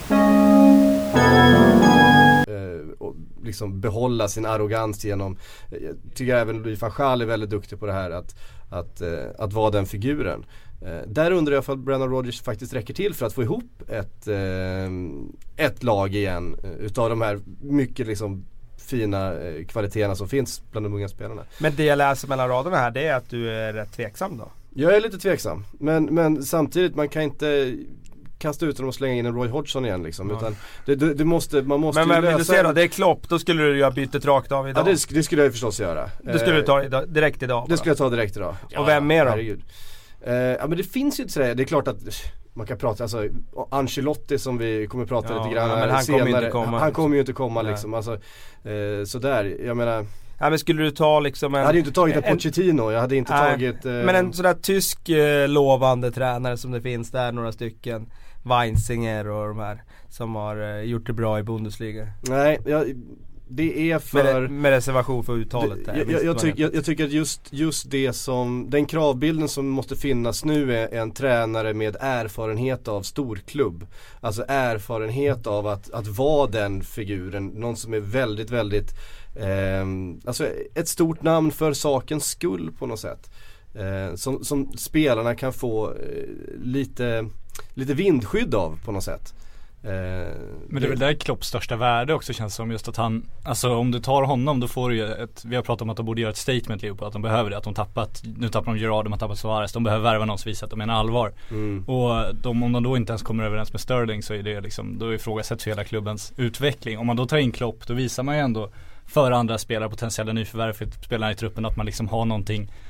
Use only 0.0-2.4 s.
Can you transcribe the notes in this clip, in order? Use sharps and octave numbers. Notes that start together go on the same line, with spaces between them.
G#3 C#4 D#5
F2 C3 B3 A4 G#6
F3 G3 A3 A#3
G#1 D3 B3 G#5 G#6